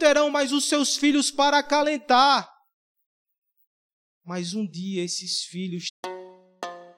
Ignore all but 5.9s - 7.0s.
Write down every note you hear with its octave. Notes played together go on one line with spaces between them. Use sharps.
F#3
F3